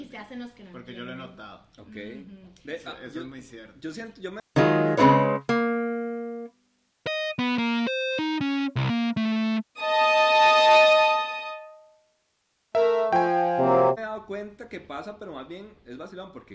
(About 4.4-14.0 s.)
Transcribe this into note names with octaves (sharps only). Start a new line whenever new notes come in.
D#3 F#3 G#3 F4
C#3 G#3 C4 E4 B4 C#5
A#3
D#5
B3
A#3
C5
D#4
C#4
C2
A#3
A3
D#5 A5 D#6
A3 A#4 E5
F3 G5 G#5
C3 F#3 A#3 C4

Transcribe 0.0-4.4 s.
Y se hacen los que no Porque yo lo he entienden. notado. Ok. Ujú. De- Eso, ah, eso yo, es muy cierto. yo siento, yo me